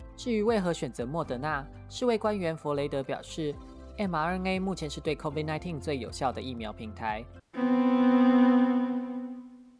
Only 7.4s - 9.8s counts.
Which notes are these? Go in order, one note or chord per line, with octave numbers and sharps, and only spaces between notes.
B3 C4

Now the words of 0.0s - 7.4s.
至于为何选择莫德纳，世卫官员弗雷德表示，mRNA 目前是对 COVID-19 最有效的疫苗平台，